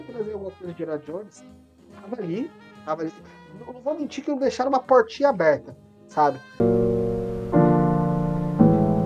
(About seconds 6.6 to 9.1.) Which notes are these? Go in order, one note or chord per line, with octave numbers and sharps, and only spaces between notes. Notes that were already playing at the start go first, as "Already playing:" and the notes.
Already playing: A#2 F#3 A#3
D3 F3 A#3 D4 F4
A2 E3 G#3